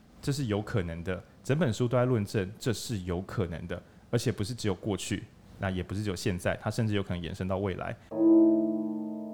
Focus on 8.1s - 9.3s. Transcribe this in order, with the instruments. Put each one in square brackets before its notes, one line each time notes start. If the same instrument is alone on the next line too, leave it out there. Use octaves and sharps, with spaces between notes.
[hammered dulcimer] A2 D#3